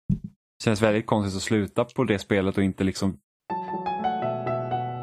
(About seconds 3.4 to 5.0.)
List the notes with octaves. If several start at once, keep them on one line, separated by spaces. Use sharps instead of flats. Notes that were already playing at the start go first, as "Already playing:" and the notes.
F#3 A5
A5
F#3
G#5
A3
F#5
B2 E5
B2 E5
B2 F#5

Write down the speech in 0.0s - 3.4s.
Känns väldigt konstigt att sluta på det spelet och inte liksom